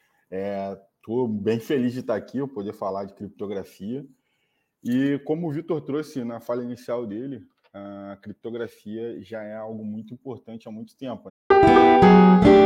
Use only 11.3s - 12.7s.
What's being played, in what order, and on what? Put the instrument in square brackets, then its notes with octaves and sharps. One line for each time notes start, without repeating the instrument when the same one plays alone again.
[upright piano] G4
[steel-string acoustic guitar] B3 E4
[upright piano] G4
[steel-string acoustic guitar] F#3 [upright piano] G#4
[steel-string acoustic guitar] A3 D4 G4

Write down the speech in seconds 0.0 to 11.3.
Estou é, bem feliz de estar aqui, eu poder falar de criptografia. E como o Vitor trouxe na fala inicial dele, a criptografia já é algo muito importante há muito tempo.